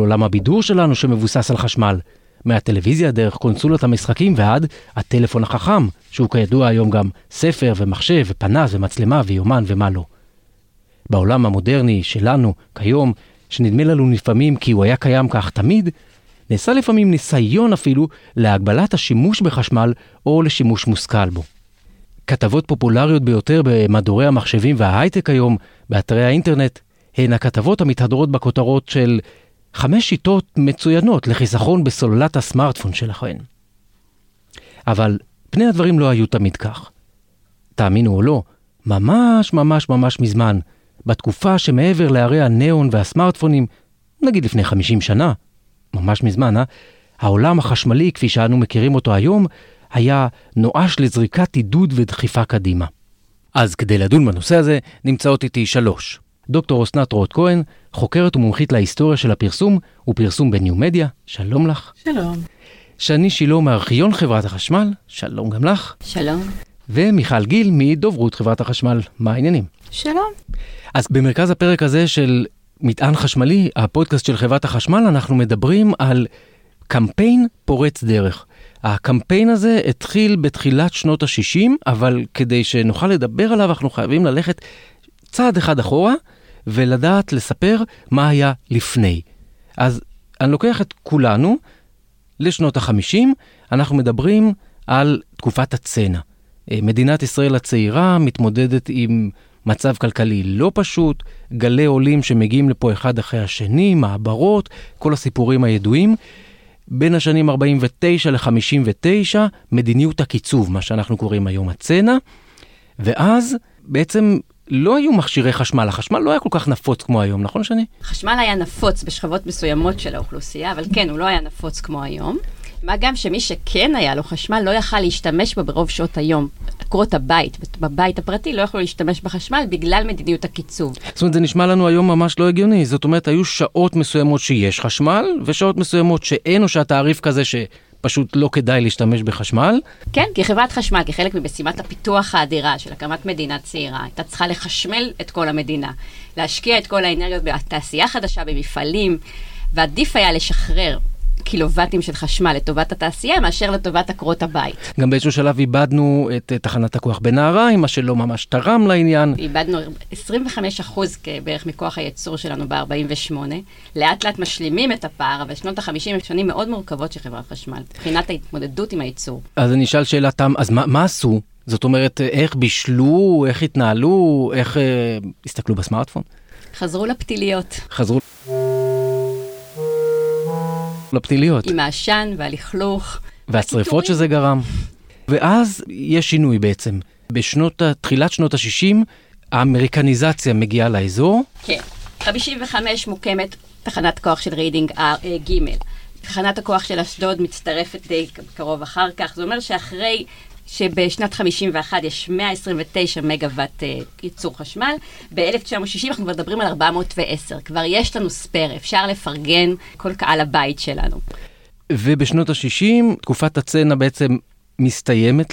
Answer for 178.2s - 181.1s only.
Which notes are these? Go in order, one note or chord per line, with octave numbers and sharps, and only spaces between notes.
C3
D#3
E3